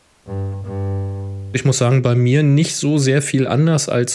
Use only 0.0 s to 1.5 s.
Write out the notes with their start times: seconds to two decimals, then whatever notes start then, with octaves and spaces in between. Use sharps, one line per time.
0.26 G2
0.64 G2